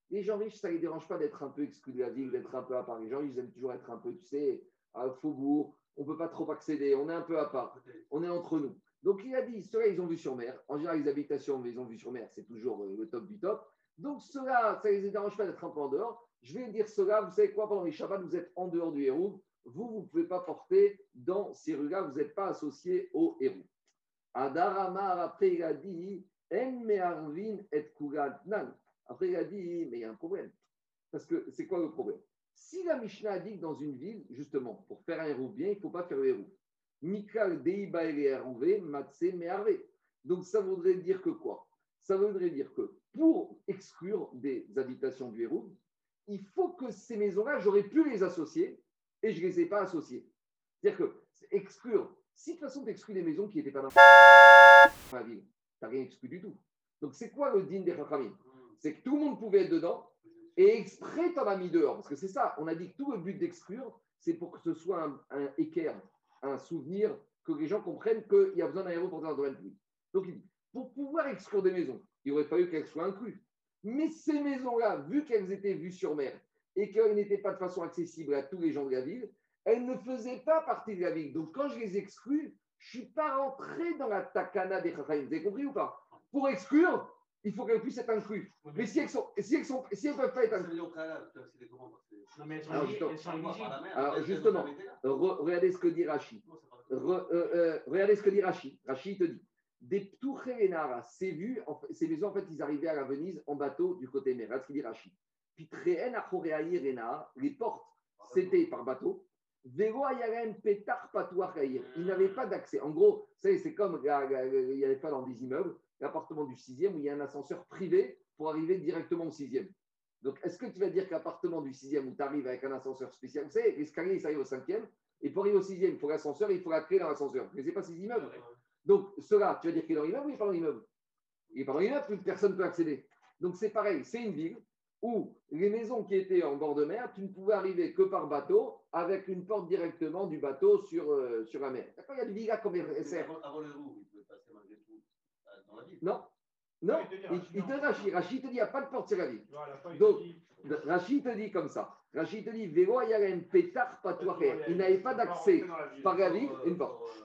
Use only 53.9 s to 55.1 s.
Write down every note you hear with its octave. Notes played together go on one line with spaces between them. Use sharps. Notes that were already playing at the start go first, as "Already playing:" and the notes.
C#5 F5 A5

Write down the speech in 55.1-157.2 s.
la ville, tu n'as rien exclu du tout. Donc c'est quoi le din des Chachamim? C'est que tout le monde pouvait être dedans et exprès tu en as mis dehors. Parce que c'est ça, on a dit que tout le but d'exclure, c'est pour que ce soit un, un équerre, un souvenir, que les gens comprennent qu'il y a besoin d'un héros pour dans le domaine public. Donc il dit, pour pouvoir exclure des maisons, il aurait fallu qu'elles soient incluses. Mais ces maisons-là, vu qu'elles étaient vues sur mer et qu'elles n'étaient pas de façon accessible à tous les gens de la ville, elles ne faisaient pas partie de la ville. Donc quand je les exclus, je ne suis pas rentré dans la takana des Chachamim. Vous avez compris ou pas? Pour exclure, il faut qu'elles puissent être incluses. Mais si elles sont, si elles sont, si elles peuvent pas être incluses, Non, mais elles sont Alors, justement. elles sont éligibles. Alors, justement, re- regardez ce que dit Rachi. Re- euh, euh, regardez ce que dit Rachi. Rachi te dit des Ptucherenara, c'est vu, en fait- ces maisons, en fait, ils arrivaient à la Venise en bateau du côté mer. Regarde ce qu'il dit Rachi. Puis Treen Achoreaïr Renard, les portes, c'était par bateau. Vélo Ayarem Petar Patouar Kaïr. Ils n'avaient pas d'accès. En gros, c'est c'est comme il n'y avait pas dans des immeubles, l'appartement du sixième où il y a un ascenseur privé pour arriver directement au sixième. Donc, est-ce que tu vas dire qu'appartement du sixième où tu arrives avec un ascenseur spécial, vous savez, l'escalier, ça arrive au cinquième, et pour arriver au sixième, il faut l'ascenseur et il faut la clé dans l'ascenseur. Mais ce n'est pas ces immeubles. Donc, cela, tu vas dire qu'il est dans l'immeuble ou il n'est pas dans l'immeuble? Il n'est pas dans l'immeuble, plus personne ne peut accéder. Donc, c'est pareil, c'est une ville où les maisons qui étaient en bord de mer, tu ne pouvais arriver que par bateau, avec une porte directement du bateau sur, euh, sur la mer. D'accord Il y a des villas comme SR. Avant, il pouvait passer dans la ville. Non Non Il te dit, Il, il te Rachid, Rachid te dit, il n'y a pas de porte sur la ville. Il Donc, Rachid te dit comme ça. Rachid te dit, Vélo Ayarem Petar Patouacher. Il n'avait pas d'accès par la ville, une porte.